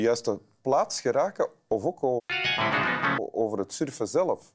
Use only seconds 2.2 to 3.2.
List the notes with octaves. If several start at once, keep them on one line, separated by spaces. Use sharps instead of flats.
F4 F#4 F5 F#5
D#5 F#5 G#5
A2 D3 G3 C4 E4
C#3 G#3 D4 D#4 F#4
F3 B3 D#4
C#3 F3 A3 C#4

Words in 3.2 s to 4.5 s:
over het surfen zelf?